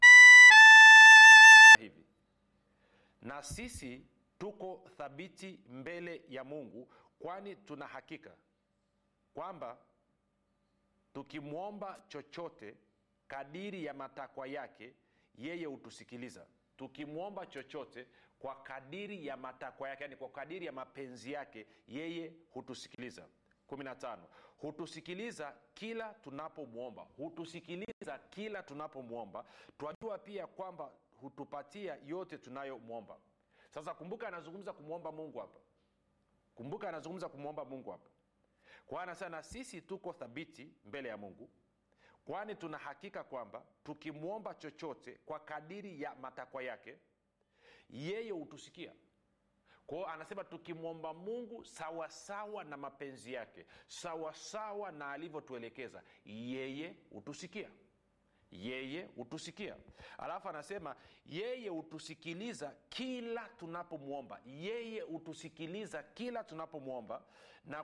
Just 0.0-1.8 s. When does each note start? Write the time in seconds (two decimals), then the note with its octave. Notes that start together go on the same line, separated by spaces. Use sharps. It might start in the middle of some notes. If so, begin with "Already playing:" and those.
0.03 B5
0.51 A5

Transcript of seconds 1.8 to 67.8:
hivi na sisi tuko thabiti mbele ya mungu kwani tuna hakika kwamba tukimwomba chochote kadiri ya matakwa yake yeye hutusikiliza. Tukimwomba chochote kwa kadiri ya matakwa yake yani kwa kadiri ya mapenzi yake yeye hutusikiliza 15 hutusikiliza kila tunapomwomba. Hutusikiliza kila tunapomwomba. Twajua pia kwamba hutupatia yote tunayomwomba. Sasa kumbuka anazungumza kumwomba mungu hapa. Kumbuka anazungumza kumwomba mungu hapa. Kwa anasema na sisi tuko thabiti mbele ya mungu kwani tuna hakika kwamba tukimwomba chochote kwa kadiri ya matakwa yake yeye hutusikia kwao anasema tukimwomba mungu sawasawa na mapenzi yake sawasawa na alivyotuelekeza yeye hutusikia yeye hutusikia. Alafu anasema yeye hutusikiliza kila tunapomwomba. Yeye hutusikiliza kila tunapomwomba. Na